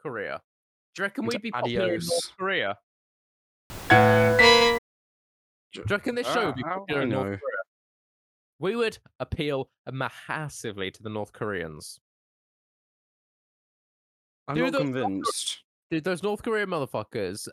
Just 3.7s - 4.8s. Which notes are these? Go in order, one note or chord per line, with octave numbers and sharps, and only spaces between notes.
A2 B4 F#5 G#6
A#3 B5 B6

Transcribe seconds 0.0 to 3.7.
Korea. Do you reckon we'd be popular in North Korea?